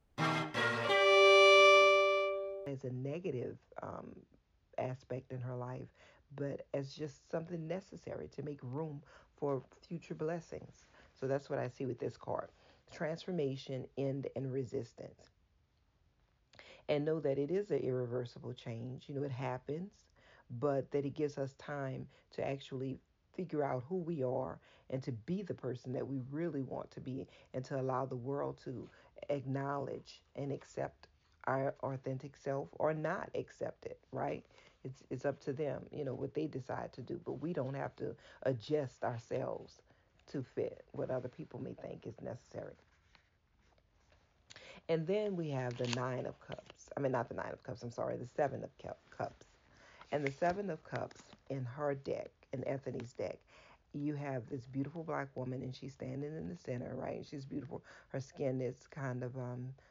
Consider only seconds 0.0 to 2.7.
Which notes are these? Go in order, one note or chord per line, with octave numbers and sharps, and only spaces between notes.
A#2 D#3 A3
A2 A3 A#4
G4 D5